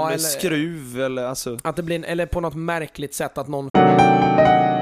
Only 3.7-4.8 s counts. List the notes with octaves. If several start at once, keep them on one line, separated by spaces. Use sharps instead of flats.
C3 D#3 F#3 A3 D4 F#5
G5
G5
D#5
F#5